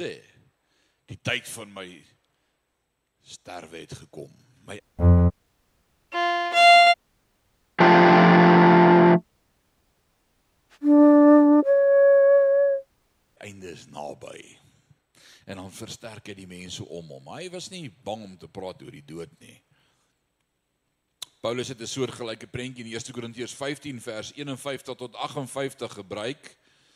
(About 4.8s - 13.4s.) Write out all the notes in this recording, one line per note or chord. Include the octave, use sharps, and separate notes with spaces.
F2
F4
F5
F3 A3 D4 F4 G4
D4
C#5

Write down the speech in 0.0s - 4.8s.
sê die tyd van my sterwe het gekom. My